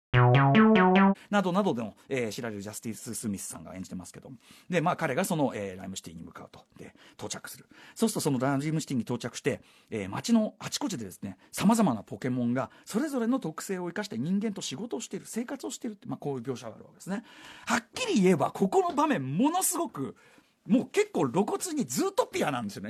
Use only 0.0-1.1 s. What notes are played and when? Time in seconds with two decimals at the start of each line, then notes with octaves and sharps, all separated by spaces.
0.14 B2
0.34 C#3
0.55 A3
0.75 F#3
0.95 G3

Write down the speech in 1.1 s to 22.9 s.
などなどでも、えー、知られるジャスティス・スミスさんが演じてますけどで、まあ、彼がその、えー、ライムシティに向かうと。で到着する。そうするとそのライムシティに到着して、えー、街のあちこちでですねさまざまなポケモンがそれぞれの特性を生かして人間と仕事をしている生活をしているって、まあ、こういう描写があるわけですね。はっきり言えばここの場面ものすごくもう結構露骨にズートピアなんですよね。